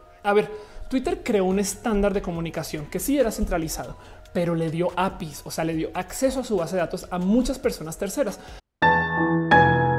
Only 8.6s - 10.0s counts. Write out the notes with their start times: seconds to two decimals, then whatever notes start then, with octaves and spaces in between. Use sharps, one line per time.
8.82 E2 A5 A6
9.17 E3
9.51 F1 G#5 G#6